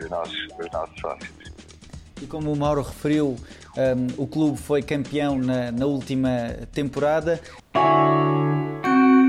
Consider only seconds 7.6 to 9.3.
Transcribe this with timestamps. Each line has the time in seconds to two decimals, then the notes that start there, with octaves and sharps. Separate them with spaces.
7.75 D3 E4 F#4 C#5 G#5
8.84 C4 F#4 G6 D7